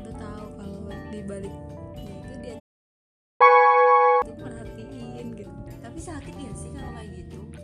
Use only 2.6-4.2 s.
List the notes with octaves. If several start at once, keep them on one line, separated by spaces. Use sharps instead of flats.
B4 G#5 C#6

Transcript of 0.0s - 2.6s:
itu tahu kalau di balik itu dia